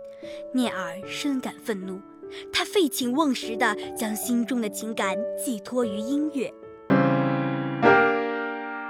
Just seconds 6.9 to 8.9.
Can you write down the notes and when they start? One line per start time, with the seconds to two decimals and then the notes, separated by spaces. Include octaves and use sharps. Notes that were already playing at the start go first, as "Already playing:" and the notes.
Already playing: C#3 E3 G3 C4 E4
7.83 A#3 D4 G4 A#4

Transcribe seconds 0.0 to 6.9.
聂耳深感愤怒，他废寝忘食地将心中的情感寄托于音乐。